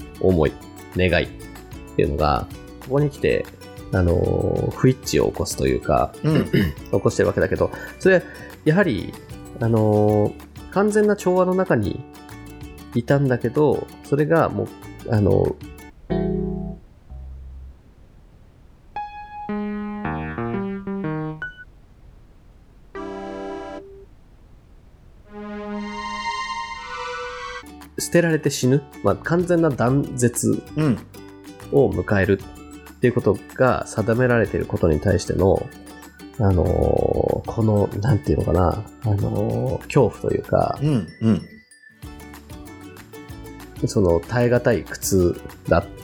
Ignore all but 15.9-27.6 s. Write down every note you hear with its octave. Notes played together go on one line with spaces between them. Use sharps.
A1 E3 G3 E4 F#4 G#4
C2
G#5
G#3
D#2
A#2
G3
G3
D#3
F#6
G2 G3 E4 G4
G#3
A#5 C6 C7
B4 D6 E6 F#6
C#6 G6 B6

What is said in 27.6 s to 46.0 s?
捨てられて死ぬ、まあ、完全な断絶うん。を迎えるっていうことが定められていることに対しての、あのーこの、なんていうのかな、あのー恐怖というか、うん。うん。その耐え難い苦痛だ